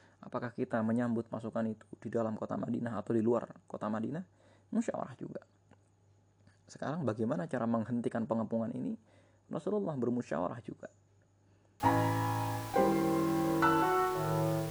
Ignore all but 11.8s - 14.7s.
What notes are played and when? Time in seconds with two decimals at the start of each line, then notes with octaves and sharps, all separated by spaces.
11.83 A1 G#5 A#5 B5
12.74 F#2 D#3 G3 E4 C5 G5
13.62 A5 E6 F#6
13.82 F#4
14.14 A2 D#3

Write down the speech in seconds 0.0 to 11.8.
apakah kita menyambut pasukan itu di dalam kota Madinah atau di luar kota Madinah? Musyawarah juga. Sekarang bagaimana cara menghentikan pengepungan ini? Rasulullah bermusyawarah juga